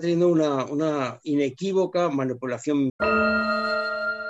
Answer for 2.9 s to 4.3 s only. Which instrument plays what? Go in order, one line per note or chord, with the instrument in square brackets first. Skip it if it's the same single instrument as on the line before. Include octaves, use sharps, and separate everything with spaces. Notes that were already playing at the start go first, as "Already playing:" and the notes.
[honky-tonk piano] A3 D#5 E7 [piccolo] F6